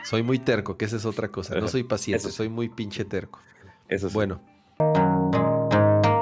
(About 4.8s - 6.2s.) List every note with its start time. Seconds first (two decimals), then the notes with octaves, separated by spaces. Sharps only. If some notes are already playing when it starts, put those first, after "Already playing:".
Already playing: D#3 A#3
4.95 F#2 F#3
5.33 A#2 G#3
5.71 G#2 G#3
6.03 A#3